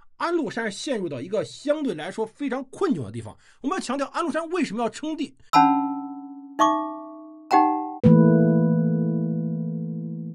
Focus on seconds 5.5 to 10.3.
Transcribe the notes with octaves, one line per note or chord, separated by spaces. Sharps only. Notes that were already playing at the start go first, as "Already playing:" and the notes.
C#4 D4 F#5 A5 B5 E6
D#4 E5 C#6 D6
D#4 G4 F#5 G5 A#5
E3 A3 A#3 B4